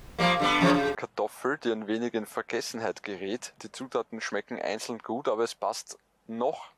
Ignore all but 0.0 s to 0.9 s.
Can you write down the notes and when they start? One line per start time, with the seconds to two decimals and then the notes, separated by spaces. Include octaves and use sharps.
0.19 F3 G3 A#3
0.39 D3 G3 B3
0.61 F2 C#3 F3
0.74 C#3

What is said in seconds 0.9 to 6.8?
Kartoffel, die ein wenig in Vergessenheit gerät. Die Zutaten schmecken einzeln gut, aber es passt noch